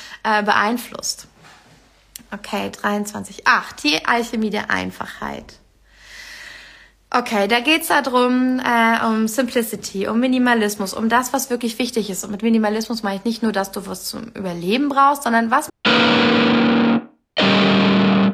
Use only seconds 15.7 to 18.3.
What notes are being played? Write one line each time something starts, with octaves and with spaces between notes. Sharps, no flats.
A#3 C#4 D#4 A#4 B4
G3 A3 C#4 A#4 B4 D#5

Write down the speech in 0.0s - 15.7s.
äh, beeinflusst. Okay, 23. Ach, die Alchemie der Einfachheit. Okay, da geht's darum, äh, um Simplicity, um Minimalismus, um das, was wirklich wichtig ist. Und mit Minimalismus meine ich nicht nur, dass du was zum Überleben brauchst, sondern was